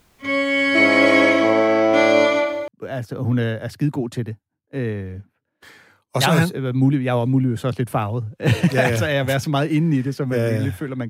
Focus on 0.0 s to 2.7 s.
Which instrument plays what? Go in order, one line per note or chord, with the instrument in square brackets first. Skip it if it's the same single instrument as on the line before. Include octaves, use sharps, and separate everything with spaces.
[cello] C#4 C#5
[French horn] G#2 [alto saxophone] E4
[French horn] A2
[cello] D4